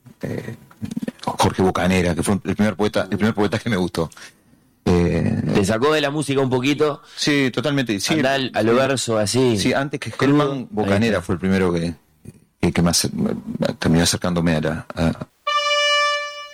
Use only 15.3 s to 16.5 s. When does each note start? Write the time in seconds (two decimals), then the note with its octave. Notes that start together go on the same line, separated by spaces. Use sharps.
15.47 D5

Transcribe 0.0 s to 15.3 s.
eh, Jorge Bocanera, que fue el primer poeta, el primer poeta que me gustó. Eh, ¿Te sacó de la música un poquito? Sí, totalmente. Sí, al, verso así. Sí, antes que Hellman, Bocanera fue el primero que, que, que más terminó acercándome a la, a,